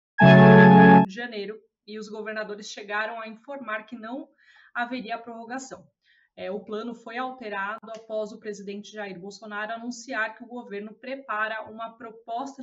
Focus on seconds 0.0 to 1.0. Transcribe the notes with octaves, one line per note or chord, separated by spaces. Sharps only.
C#3 F#3 A3 G#5 A5 G#6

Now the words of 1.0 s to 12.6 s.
de janeiro, e os governadores chegaram a informar que não haveria prorrogação. É, o plano foi alterado após o presidente Jair Bolsonaro anunciar que o governo prepara uma proposta